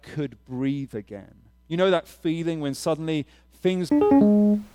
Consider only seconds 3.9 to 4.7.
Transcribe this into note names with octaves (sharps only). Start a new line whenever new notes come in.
D4
G#4
C#4
G#3